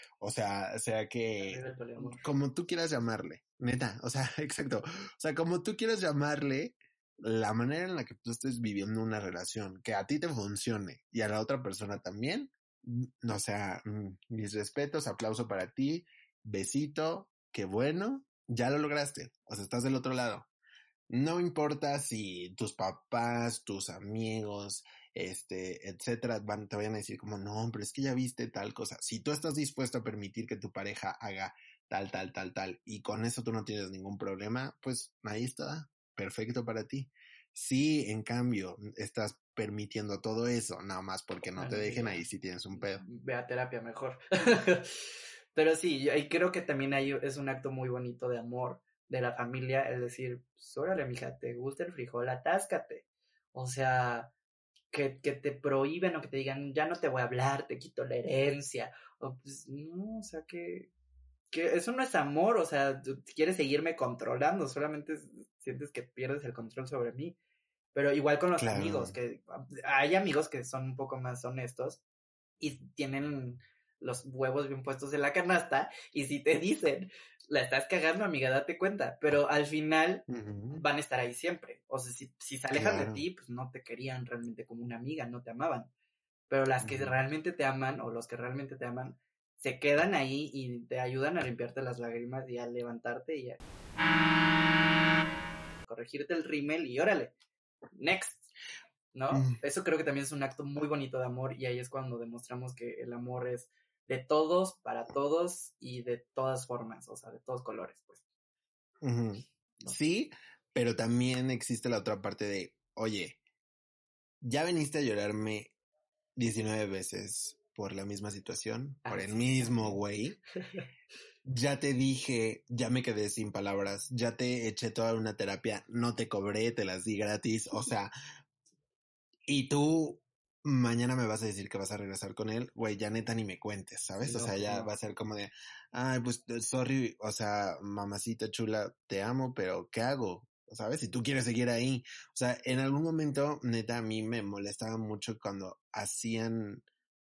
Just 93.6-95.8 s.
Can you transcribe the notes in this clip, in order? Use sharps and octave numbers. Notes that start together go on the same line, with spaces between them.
E3 F#3 G#3 D#4 E4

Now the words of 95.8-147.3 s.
corregirte el rímel y órale, next. ¿No? Mm. Eso creo que también es un acto muy bonito de amor y ahí es cuando demostramos que el amor es de todos, para todos y de todas formas, o sea, de todos colores, pues. Sí, pero también existe la otra parte de, oye, ya veniste a llorarme 19 veces por la misma situación, por el mismo güey. Ya te dije, ya me quedé sin palabras, ya te eché toda una terapia, no te cobré, te las di gratis, o sea, y tú mañana me vas a decir que vas a regresar con él, güey, ya neta ni me cuentes, ¿sabes? o sea, ya va a ser como de, ay, pues, sorry, o sea, mamacita chula, te amo, pero ¿qué hago? ¿Sabes? Si tú quieres seguir ahí. O sea, en algún momento, neta, a mí me molestaba mucho cuando hacían,